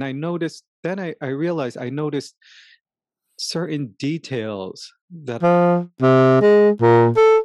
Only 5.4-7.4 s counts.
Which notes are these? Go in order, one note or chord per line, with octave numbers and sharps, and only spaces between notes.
F3
C3
G#3
A#2
A4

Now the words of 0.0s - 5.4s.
I noticed, then I, I realized I noticed certain details that